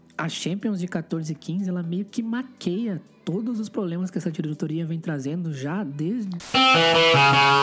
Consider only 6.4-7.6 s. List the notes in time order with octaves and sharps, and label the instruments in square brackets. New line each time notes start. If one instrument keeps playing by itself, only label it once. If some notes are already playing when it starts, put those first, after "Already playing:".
[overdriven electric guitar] C4
E3
E3
C#3
C#3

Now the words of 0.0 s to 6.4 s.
a Champions de 14 e 15 ela meio que maqueia todos os problemas que essa diretoria vem trazendo já desde.